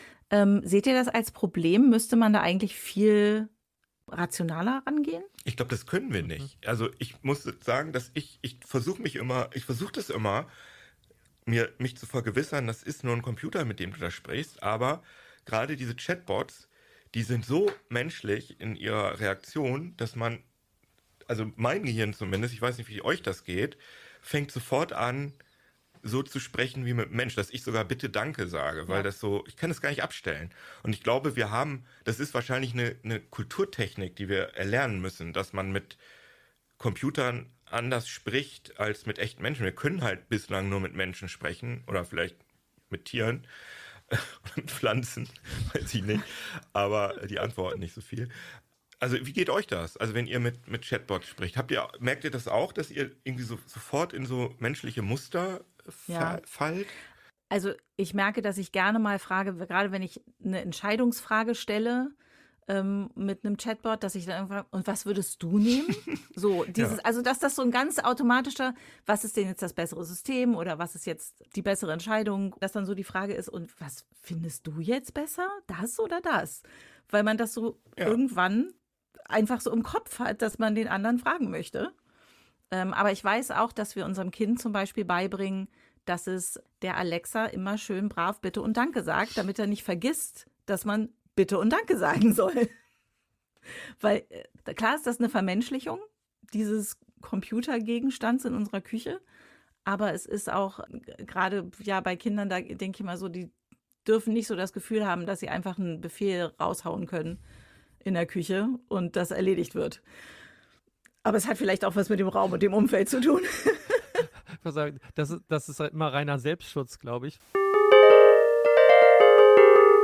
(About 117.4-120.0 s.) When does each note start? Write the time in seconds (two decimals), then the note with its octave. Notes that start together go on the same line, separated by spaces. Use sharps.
117.55 G4
117.74 G#4
117.92 G#4 C5
118.03 D#5
118.10 A#4 D5
118.65 A#4 D5
118.77 C5 D#5
118.89 D5 F5
119.02 A#4 D5
119.20 G#4 C5
119.38 G#4 C5
119.57 G4 A#4
119.76 G#4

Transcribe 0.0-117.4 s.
Ähm, seht ihr das als Problem? Müsste man da eigentlich viel rationaler rangehen? Ich glaube, das können wir nicht. Also ich muss sagen, dass ich, ich versuche mich immer, ich versuche das immer, mir, mich zu vergewissern, das ist nur ein Computer, mit dem du da sprichst, aber gerade diese Chatbots, die sind so menschlich in ihrer Reaktion, dass man, also mein Gehirn zumindest, ich weiß nicht, wie euch das geht, fängt sofort an, so zu sprechen wie mit Mensch, dass ich sogar bitte Danke sage, weil ja. das so, ich kann es gar nicht abstellen. Und ich glaube, wir haben, das ist wahrscheinlich eine, eine Kulturtechnik, die wir erlernen müssen, dass man mit Computern anders spricht als mit echten Menschen. Wir können halt bislang nur mit Menschen sprechen oder vielleicht mit Tieren und Pflanzen, weiß ich nicht. Aber die antworten nicht so viel. Also wie geht euch das? Also wenn ihr mit, mit Chatbots spricht, habt ihr, merkt ihr das auch, dass ihr irgendwie so, sofort in so menschliche Muster ja. fallt? Also ich merke, dass ich gerne mal frage, gerade wenn ich eine Entscheidungsfrage stelle, ähm, mit einem Chatbot, dass ich dann irgendwann, und was würdest du nehmen? So, dieses, ja. also dass das so ein ganz automatischer, was ist denn jetzt das bessere System oder was ist jetzt die bessere Entscheidung, dass dann so die Frage ist, und was findest du jetzt besser? Das oder das? Weil man das so ja. irgendwann einfach so im Kopf hat, dass man den anderen fragen möchte. Ähm, aber ich weiß auch, dass wir unserem Kind zum Beispiel beibringen, dass es der Alexa immer schön brav Bitte und Danke sagt, damit er nicht vergisst, dass man Bitte und Danke sagen soll. Weil äh, klar ist das eine Vermenschlichung dieses Computergegenstands in unserer Küche, aber es ist auch gerade ja bei Kindern, da denke ich mal so, die dürfen nicht so das Gefühl haben, dass sie einfach einen Befehl raushauen können in der Küche und das erledigt wird. Aber es hat vielleicht auch was mit dem Raum und dem Umfeld zu tun. das, ist, das ist halt immer reiner Selbstschutz, glaube ich,